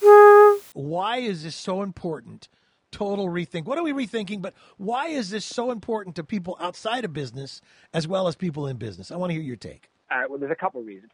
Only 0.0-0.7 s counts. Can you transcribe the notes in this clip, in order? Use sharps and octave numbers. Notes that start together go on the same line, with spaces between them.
G#4